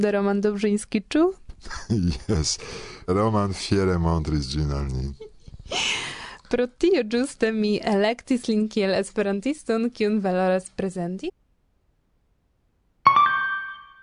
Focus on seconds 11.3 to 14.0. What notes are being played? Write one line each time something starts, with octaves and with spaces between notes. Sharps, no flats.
C#6
D6
G6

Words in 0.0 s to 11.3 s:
de Roman Dobrzyński, czu? yes, Roman fiere montris gin al ni. Pro tio giuste mi electis lin kiel esperantiston, kiun valoras presenti